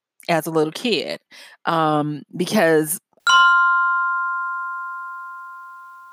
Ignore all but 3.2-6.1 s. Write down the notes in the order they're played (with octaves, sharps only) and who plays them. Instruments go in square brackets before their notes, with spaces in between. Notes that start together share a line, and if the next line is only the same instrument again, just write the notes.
[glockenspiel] C6 F6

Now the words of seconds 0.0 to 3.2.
as a little kid um, because